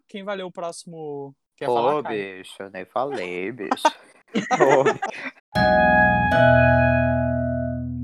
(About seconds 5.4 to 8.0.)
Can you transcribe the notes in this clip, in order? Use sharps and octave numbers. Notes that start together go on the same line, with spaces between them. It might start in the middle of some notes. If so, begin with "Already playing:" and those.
E1 B1 E2 D#5 F#5 G#5 G#6
E2 B2 B3 D#5 E5 F#6 G#6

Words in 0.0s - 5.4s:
Quem vai ler o próximo? Quer Ô, falar, Caio? bicho, eu nem falei, bicho. Ô,